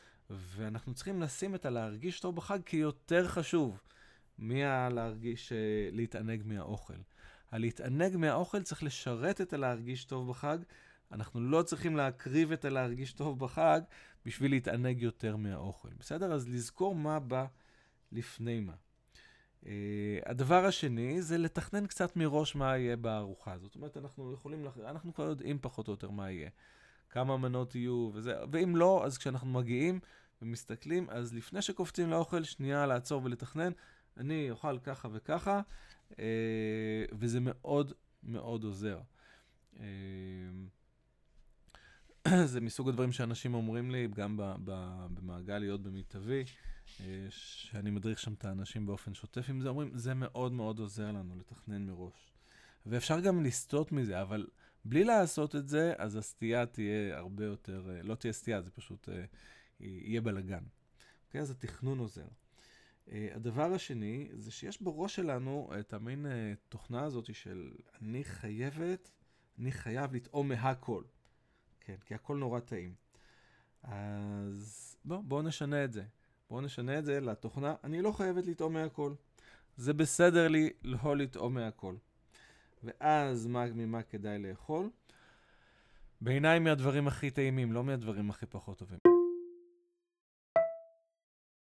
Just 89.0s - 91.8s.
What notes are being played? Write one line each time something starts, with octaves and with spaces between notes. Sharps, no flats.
F4
E5